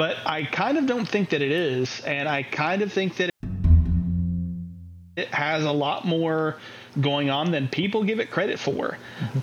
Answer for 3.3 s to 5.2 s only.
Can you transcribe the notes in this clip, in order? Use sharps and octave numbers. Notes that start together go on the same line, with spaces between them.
F#2
E2
F2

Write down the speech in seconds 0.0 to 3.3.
But I kind of don't think that it is, and I kind of think that